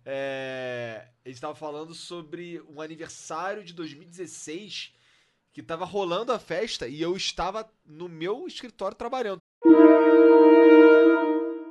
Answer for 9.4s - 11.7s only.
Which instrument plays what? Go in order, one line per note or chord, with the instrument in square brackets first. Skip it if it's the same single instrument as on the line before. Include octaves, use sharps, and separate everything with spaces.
[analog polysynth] D#4 E4 [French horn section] A#4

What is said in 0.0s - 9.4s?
É, a gente tava falando sobre um aniversário de 2016 que tava rolando a festa e eu estava no meu escritório trabalhando.